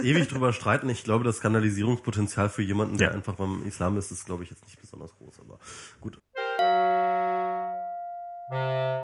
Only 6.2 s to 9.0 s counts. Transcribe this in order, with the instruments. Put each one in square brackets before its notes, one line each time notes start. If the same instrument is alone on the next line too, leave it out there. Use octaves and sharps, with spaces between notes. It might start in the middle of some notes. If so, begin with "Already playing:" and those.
[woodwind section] G4 A#4 C5
[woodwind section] F#3 F#4 [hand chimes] F5
[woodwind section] C3